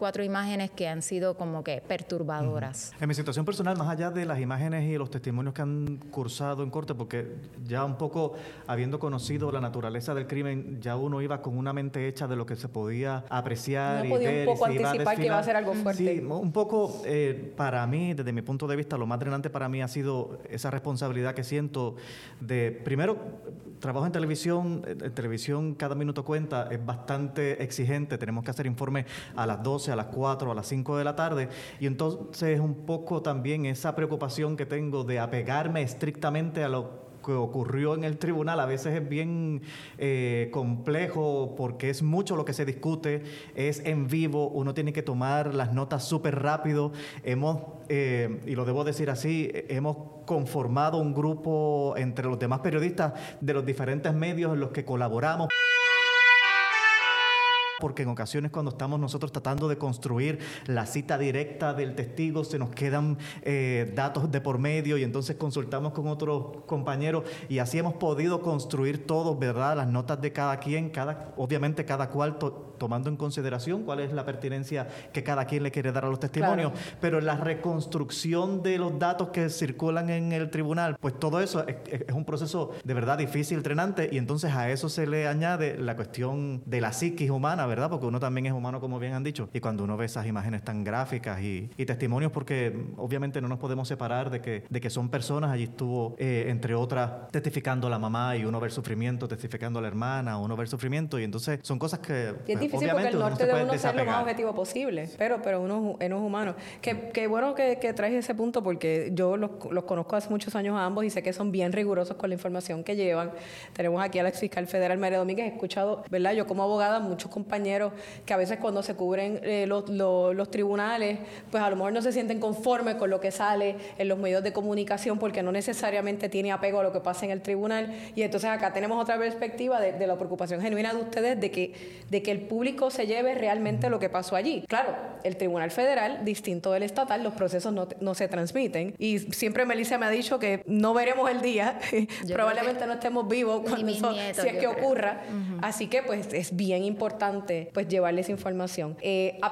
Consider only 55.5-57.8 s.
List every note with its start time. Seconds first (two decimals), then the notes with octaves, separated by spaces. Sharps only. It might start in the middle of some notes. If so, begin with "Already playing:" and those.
Already playing: B4
55.81 B3 F#4
56.11 B4
56.40 B3 F#4 G4
56.69 A4
56.98 G3 C#4 F#4 B4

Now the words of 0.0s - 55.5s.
cuatro imágenes que han sido como que perturbadoras. En mi situación personal, más allá de las imágenes y los testimonios que han cursado en corte, porque ya un poco habiendo conocido la naturaleza del crimen, ya uno iba con una mente hecha de lo que se podía apreciar Uno y podía un ver. y poco se iba a anticipar que iba a desfilar. ser algo fuerte. Sí, un poco eh, para mí, desde mi punto de vista, lo más drenante para mí ha sido esa responsabilidad que siento de, primero, trabajo en televisión, en televisión cada minuto cuenta, es bastante exigente, tenemos que hacer informes a las 12, a las 4, a las 5 de la tarde, y entonces un poco también esa preocupación que tengo de apegarme estrictamente a lo que ocurrió en el tribunal. A veces es bien eh, complejo porque es mucho lo que se discute, es en vivo, uno tiene que tomar las notas súper rápido. Hemos, eh, y lo debo decir así, hemos conformado un grupo entre los demás periodistas de los diferentes medios en los que colaboramos,